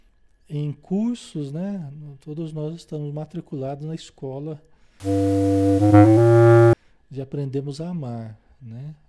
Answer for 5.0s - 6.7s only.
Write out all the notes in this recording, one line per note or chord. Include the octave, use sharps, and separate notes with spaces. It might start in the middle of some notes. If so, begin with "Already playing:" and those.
G2
G#2
G#2
A2
A#2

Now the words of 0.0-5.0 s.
em cursos, né? Todos nós estamos matriculados na escola